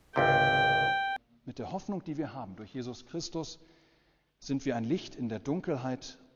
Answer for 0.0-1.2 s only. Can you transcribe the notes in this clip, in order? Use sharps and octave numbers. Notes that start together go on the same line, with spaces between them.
G#1 C#2 C3 G5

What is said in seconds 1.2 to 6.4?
mit der Hoffnung, die wir haben durch Jesus Christus, sind wir ein Licht in der Dunkelheit